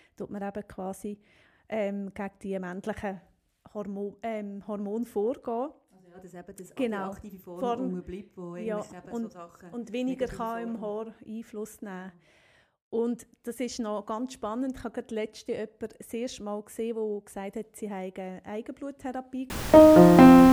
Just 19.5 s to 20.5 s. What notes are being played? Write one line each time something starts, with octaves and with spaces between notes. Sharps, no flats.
D#4
F3
C4